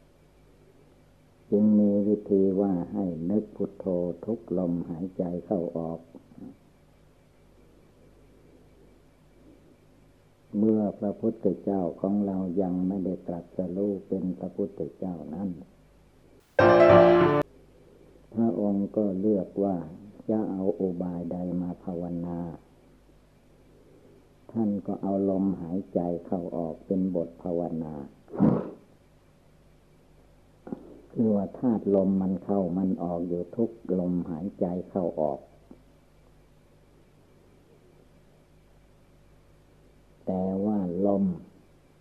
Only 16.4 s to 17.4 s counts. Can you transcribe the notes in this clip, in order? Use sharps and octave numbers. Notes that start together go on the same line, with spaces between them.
A#1 A#2 F3 C5
D5
E5
A#1 A#2 F3 D5
D3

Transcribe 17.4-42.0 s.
พระองค์ก็เลือกว่าจะเอาอุบายใดมาภาวนาท่านก็เอาลมหายใจเข้าออกเป็นบทภาวนาคือว่าธาตุลมมันเข้ามันออกอยู่ทุกลมหายใจเข้าออกแต่ว่าลม